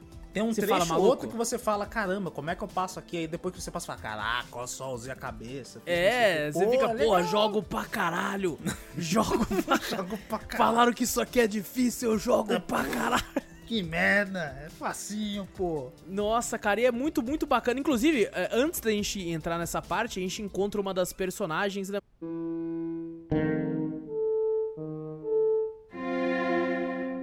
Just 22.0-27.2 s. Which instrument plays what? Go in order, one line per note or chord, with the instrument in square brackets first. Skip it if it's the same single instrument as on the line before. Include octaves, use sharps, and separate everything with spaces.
[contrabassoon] E3
[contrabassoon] F1 [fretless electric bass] D#3
[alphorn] A4
D#3
A4
[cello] F#3 C4 [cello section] F4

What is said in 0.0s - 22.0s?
Tem um Você trecho fala, ou outro que você fala, caramba, como é que eu passo aqui? Aí depois que você passa, fala, caraca, ó só, usei a cabeça. É, você fica, Pô, porra, legal. jogo pra caralho. Jogo pra Jogo pra caralho. Falaram que isso aqui é difícil, eu jogo pra caralho. Que merda, é facinho, pô. Nossa, cara, e é muito, muito bacana. Inclusive, é, antes da gente entrar nessa parte, a gente encontra uma das personagens, né,